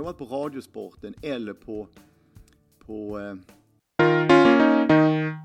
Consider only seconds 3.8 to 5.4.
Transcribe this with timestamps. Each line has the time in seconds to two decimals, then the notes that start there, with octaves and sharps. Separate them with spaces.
3.99 D#3 F4 A#4
4.29 C#4 F4
4.45 A#3 C#4
4.60 D#4
4.89 D#3 D#4